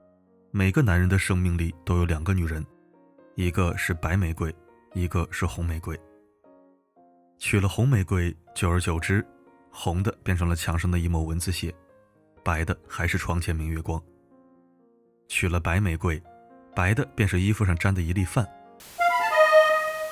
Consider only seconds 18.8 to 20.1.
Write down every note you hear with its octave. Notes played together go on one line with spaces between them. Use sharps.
F5
B5
A5
D#5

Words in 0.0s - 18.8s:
每个男人的生命里都有两个女人，一个是白玫瑰，一个是红玫瑰。娶了红玫瑰，久而久之，红的变成了墙上的一抹蚊子血，白的还是床前明月光。娶了白玫瑰，白的便是衣服上沾的一粒饭，